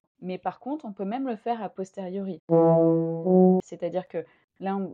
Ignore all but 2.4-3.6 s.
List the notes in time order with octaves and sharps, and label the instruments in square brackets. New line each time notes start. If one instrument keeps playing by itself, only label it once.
[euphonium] E3
F#3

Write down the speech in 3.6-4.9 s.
C'est-à-dire que là,